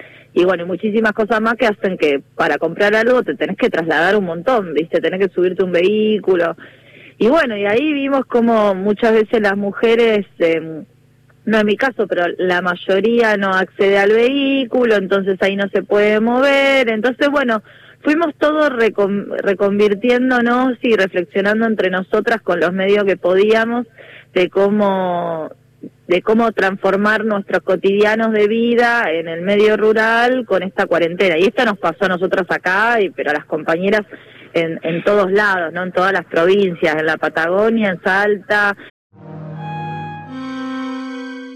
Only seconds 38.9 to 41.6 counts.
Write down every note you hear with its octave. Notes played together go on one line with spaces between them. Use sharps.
G2 A#2 D#3
G#5
C4 B4 C#6 G6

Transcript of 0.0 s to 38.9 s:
y bueno, y muchísimas cosas más que hacen que para comprar algo te tenés que trasladar un montón, ¿viste? Tenés que subirte un vehículo. Y bueno, y ahí vimos como muchas veces las mujeres, eh, no en mi caso, pero la mayoría no accede al vehículo, entonces ahí no se puede mover. Entonces, bueno, fuimos todos recon- reconvirtiéndonos y reflexionando entre nosotras con los medios que podíamos de cómo de cómo transformar nuestros cotidianos de vida en el medio rural con esta cuarentena. Y esto nos pasó a nosotros acá, y, pero a las compañeras en, en todos lados, ¿no? En todas las provincias, en la Patagonia, en Salta,